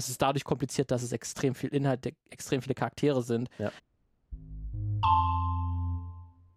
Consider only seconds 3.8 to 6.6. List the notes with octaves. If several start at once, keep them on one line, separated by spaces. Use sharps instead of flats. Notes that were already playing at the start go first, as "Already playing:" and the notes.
G#1
G#2
F2 A5 C6